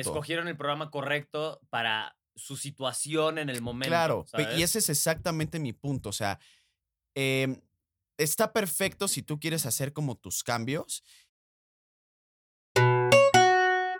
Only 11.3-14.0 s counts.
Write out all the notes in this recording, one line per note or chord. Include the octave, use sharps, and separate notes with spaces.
B2
C#5
F#4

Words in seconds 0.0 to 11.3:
Escogieron el programa correcto para su situación en el momento. Claro, y ese es exactamente mi punto. O sea, eh, está perfecto si tú quieres hacer como tus cambios.